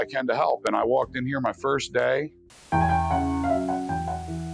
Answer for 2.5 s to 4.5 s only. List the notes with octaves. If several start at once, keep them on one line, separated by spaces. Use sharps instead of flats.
E2 G5
G#5
G5
C#3 F#5
F5
F#3 E5
F#5
E2 G5
F#5
E3